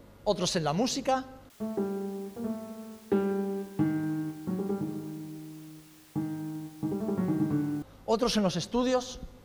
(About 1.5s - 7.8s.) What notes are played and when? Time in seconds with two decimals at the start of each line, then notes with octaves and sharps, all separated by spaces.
1.60 A3
1.77 G3
2.36 A#3
2.44 A3
3.12 G3
3.79 D#3
4.47 F#3
4.59 G3
4.69 G3
4.81 D#3
6.16 D#3
6.83 D#3
6.91 G3
7.00 A3
7.08 G3
7.18 F#3
7.28 D#3
7.40 D#3
7.50 D3